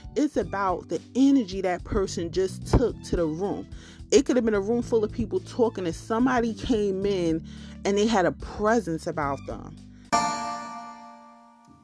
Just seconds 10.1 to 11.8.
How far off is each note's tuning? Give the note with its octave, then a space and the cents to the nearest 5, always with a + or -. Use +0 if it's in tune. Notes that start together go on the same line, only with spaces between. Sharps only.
A#3 +5 D4 +0 F5 +0